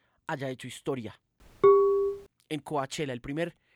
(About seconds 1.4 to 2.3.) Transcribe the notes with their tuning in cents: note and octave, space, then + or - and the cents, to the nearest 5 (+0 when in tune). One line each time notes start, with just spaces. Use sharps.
G4 +20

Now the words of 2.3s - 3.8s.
en Coachella, el primer